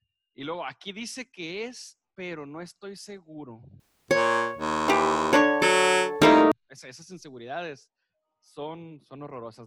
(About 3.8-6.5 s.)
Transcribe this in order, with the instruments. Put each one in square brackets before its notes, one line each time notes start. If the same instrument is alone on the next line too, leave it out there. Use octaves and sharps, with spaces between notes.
[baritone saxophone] A#2 [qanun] C#5
[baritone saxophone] D#2
[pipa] E3 G4
[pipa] D3 D4 C#6 [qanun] C#5
[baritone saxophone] F#3 [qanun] A4
[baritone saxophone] F2 [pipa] G3 A#3 E4 [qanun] A3 D#4 A#4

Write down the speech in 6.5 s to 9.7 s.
esas inseguridades son, son horrorosas.